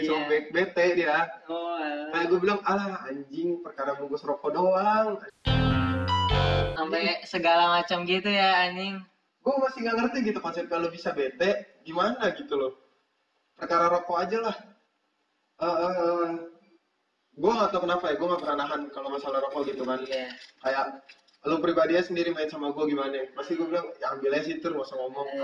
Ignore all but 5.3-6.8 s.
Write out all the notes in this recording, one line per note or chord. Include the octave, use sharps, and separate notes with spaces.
D#1 C4
F#2
B5
F#1 A4 C5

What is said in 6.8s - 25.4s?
sampai segala macam gitu ya anjing. Gue masih nggak ngerti gitu konsep kalau bisa bete gimana? gitu loh. Perkara rokok aja lah. Eh gue nggak tahu kenapa ya gue nggak pernah nahan kalau masalah rokok gitu kan. Iya. Kayak lu pribadi sendiri main sama gue gimana? Pasti gue bilang ya ambil aja sih tur nggak usah ngomong Eh.